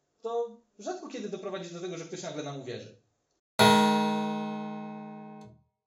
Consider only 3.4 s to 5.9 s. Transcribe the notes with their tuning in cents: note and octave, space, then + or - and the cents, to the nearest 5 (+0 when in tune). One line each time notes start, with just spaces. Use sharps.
D#3 +0 G#3 +45 A#4 +35